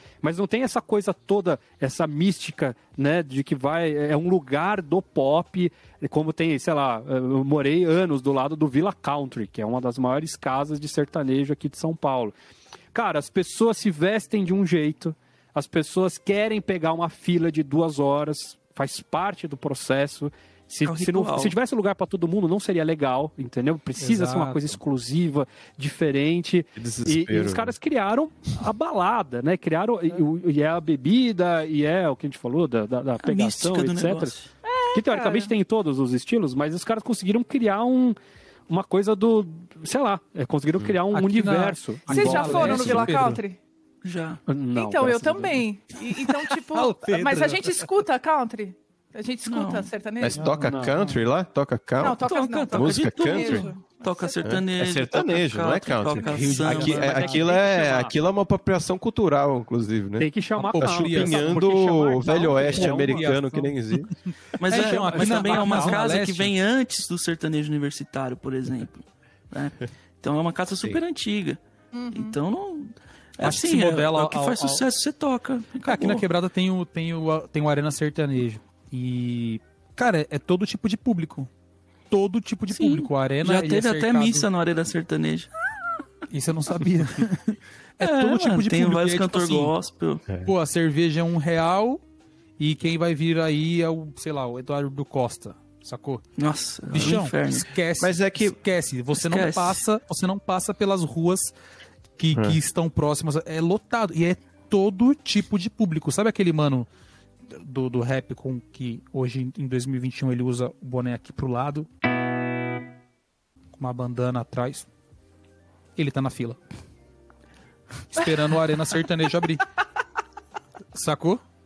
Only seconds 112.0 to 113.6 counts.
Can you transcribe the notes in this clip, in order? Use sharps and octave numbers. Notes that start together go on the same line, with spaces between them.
B2 B3 E4